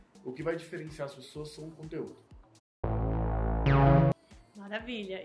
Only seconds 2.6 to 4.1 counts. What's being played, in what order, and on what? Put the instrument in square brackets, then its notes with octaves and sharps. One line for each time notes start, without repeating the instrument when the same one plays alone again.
[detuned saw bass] A1
[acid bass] C#3
[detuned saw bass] E3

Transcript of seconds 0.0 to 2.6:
O que vai diferenciar as pessoas são o conteúdo.